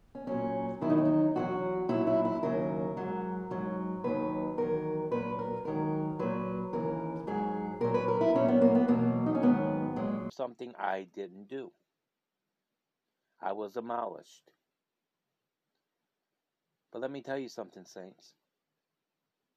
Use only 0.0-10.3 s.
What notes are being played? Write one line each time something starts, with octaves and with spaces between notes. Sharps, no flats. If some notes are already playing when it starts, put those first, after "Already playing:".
C#4
A#2 F#3 C#4
E2 D#3 F#3 E4
D#4
C#4
D#4
E2 D#3 F#3 F#4
A#2 F#3 E4
E4
E4
D#2 C#3 F#3 A#4
G#2 F#3
G#2 F#3
D#2 D#3 F#3 B4
E2 D#3 F#3 A#4
A#2 F#3 B4
A#4
G#2 D#3 F#3 A#4
A#2 F#3 B4
D#2 C#3 E3 A#4
G#2 F#3 G#4
A#2 F#3 A#4
B4
A#4
E4
A#2 F#3 C#4
B3
A#3
B3
E2 B2 F#3 A#3
D#4
C#4
G#2 D#3 F#3 B3
A#2 F#3 G#3